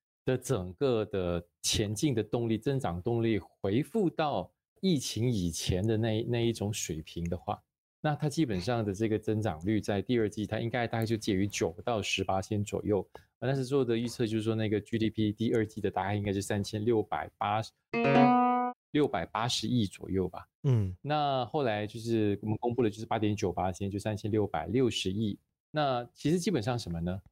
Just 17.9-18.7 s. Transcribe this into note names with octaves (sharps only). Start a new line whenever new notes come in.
A#3
C#3
B3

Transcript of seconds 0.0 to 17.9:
的整个的前进的动力、增长动力回复到疫情以前的那那一种水平的话，那它基本上的这个增长率在第二季，它应该大概就介于九到十八千左右。但是做的预测就是说，那个 GDP 第二季的大概应该是三千六百八十